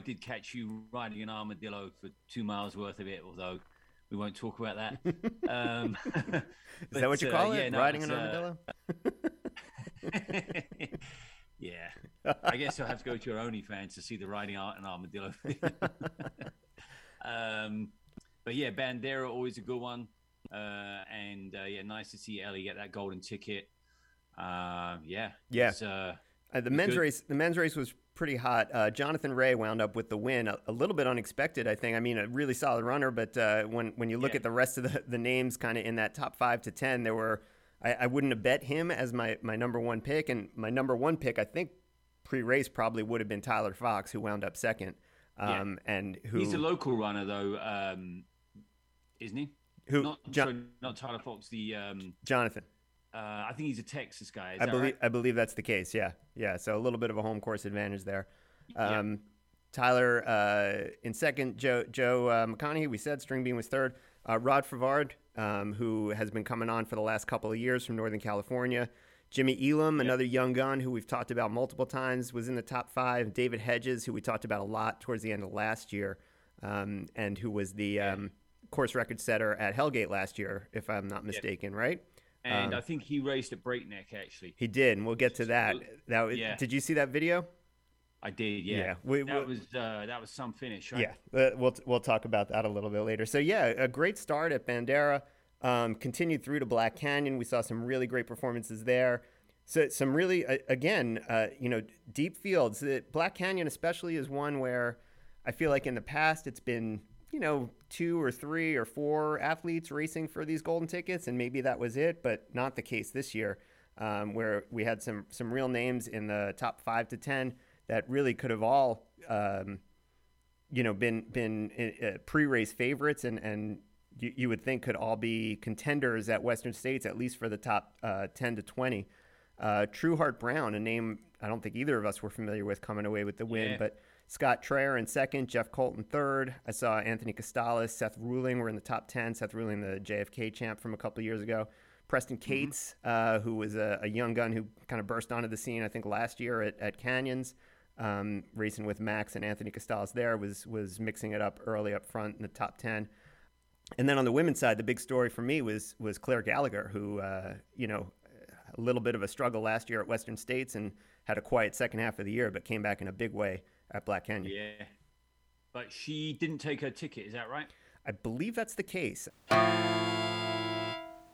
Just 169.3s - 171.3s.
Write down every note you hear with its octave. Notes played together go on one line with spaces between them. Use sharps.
A2 F3 E4 F5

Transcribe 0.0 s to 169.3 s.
did catch you riding an armadillo for two miles worth of it. Although we won't talk about that. Um, Is that what you call uh, it? Yeah, no, riding an uh, armadillo? yeah. I guess you'll have to go to your OnlyFans to see the riding art and armadillo. Um, but yeah, Bandera always a good one. Uh, and uh, yeah, nice to see Ellie get that golden ticket. Uh, yeah, yeah. Uh, uh, the men's good. race, the men's race was pretty hot. Uh, Jonathan Rea wound up with the win, a, a, little bit unexpected, I think. I mean, a really solid runner, but when when you look yeah. at the rest of the, the names, kind of in that top five to ten, there were I, I, wouldn't have bet him as my my number one pick, and my number one pick, I think, pre-race probably would have been Tyler Fox, who wound up second. Um, yeah. and who he's a local runner though, um, isn't he? Who? Not, John- sorry, not Tyler Fox. The um, Jonathan. Uh, I think he's a Texas guy. I believe right? I believe that's the case. Yeah, yeah. So a little bit of a home course advantage there. Um, yeah. Tyler uh, in second. Joe Joe uh, McConaughy. We said Stringbean was third. Uh, Rod Farvard, um, who has been coming on for the last couple of years from Northern California. Jimmy Elam, yep. another young gun who we've talked about multiple times, was in the top five. David Hedges, who we talked about a lot towards the end of last year, um, and who was the um, course record setter at Hellgate last year, if I'm not mistaken, right? And um, I think he raced at Breakneck actually. He did, and we'll get to that. That yeah. did you see that video? I did, yeah. yeah we, that we, was uh, that was some finish, right? Yeah, uh, we'll we'll talk about that a little bit later. So yeah, a great start at Bandera. Um, continued through to Black Canyon. We saw some really great performances there. So some really, uh, again, uh, you know, deep fields. Black Canyon especially is one where I feel like in the past it's been you know, two or three or four athletes racing for these golden tickets, and maybe that was it, but not the case this year, um, where we had some some real names in the top five to ten that really could have all, um, you know, been been uh, uh pre-race favorites, and and you, you, would think could all be contenders at Western States, at least for the top uh, ten to twenty. Uh, Trueheart Brown, a name I don't think either of us were familiar with, coming away with the win, yeah. but Scott Traer in second, Jeff Colton third. I saw Anthony Costales, Seth Ruling were in the top 10. Seth Ruling, the JFK champ from a couple of years ago. Preston mm-hmm. Cates, mm-hmm. uh, who was a, a, young gun who kind of burst onto the scene, I think, last year at, at Canyons, um, racing with Max and Anthony Costales there, was, was mixing it up early up front in the top 10. And then on the women's side, the big story for me was was Claire Gallagher, who, uh, you know, a little bit of a struggle last year at Western States and had a quiet second half of the year, but came back in a big way at Black Canyon. Yeah. But she didn't take her ticket, is that right? I believe that's the case.